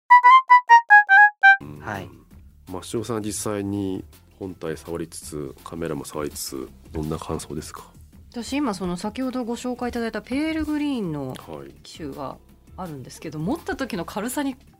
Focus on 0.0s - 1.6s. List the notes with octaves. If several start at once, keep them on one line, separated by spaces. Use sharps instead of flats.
B5
B5
C6
B5
A#5
G#5
G5
G#5
G5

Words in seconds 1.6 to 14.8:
うん。はい。マッショさん実際に本体触りつつカメラも触りつつどんな感想ですか？私今その先ほどご紹介いただいたペールグリーンのはい。機種があるんですけど持った時の軽さに